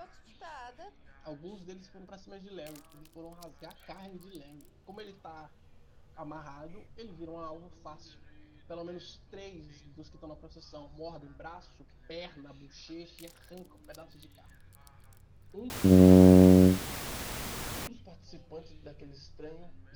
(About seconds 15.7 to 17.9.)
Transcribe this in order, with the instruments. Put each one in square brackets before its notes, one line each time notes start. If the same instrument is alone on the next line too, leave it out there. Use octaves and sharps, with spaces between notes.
[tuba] F#2